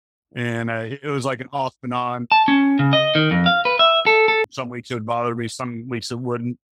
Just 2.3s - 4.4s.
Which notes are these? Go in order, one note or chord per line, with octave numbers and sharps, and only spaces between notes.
A5
C#4
C#3
D#5
D#3
F2
F5
B4
E5
A4
A4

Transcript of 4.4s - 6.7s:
Some weeks it would bother me. Some weeks it wouldn't.